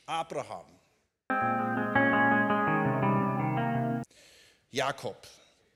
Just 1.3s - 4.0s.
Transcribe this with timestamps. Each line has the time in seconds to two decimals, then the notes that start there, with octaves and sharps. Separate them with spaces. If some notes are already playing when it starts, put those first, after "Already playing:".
Already playing: G#3 C4
1.41 A#2
1.59 G#3
1.77 G#3
1.95 A#2 C#4
2.13 G#3
2.31 G#3
2.50 G#3
2.67 D#3
2.85 C3
3.03 G3
3.21 C3
3.39 D#3
3.57 A#3
3.75 C3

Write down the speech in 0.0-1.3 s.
Abraham,